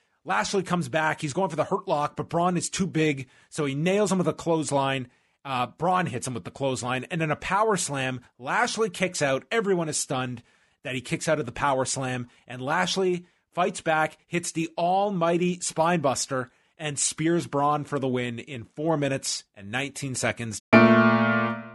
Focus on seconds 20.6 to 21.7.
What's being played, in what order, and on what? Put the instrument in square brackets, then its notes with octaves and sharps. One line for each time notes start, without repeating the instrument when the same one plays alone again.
[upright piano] A#2 A3 D7